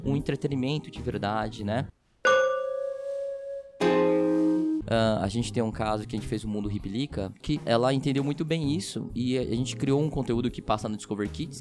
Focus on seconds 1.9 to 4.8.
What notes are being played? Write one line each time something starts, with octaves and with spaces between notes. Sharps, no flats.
C5 C#5 D6
F3 C4 D#4 G#4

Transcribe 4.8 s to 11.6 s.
Uh, a gente tem um caso que a gente fez o Mundo Riplica, que ela entendeu muito bem isso e a gente criou um conteúdo que passa no Discover Kids,